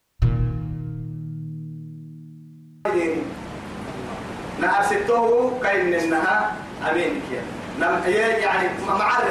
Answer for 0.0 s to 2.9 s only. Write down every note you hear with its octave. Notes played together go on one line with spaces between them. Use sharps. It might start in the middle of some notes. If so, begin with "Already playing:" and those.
A#2 D#3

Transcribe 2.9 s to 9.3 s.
يديني. نهار سته كاين إنها أمين كيا نم يعني معر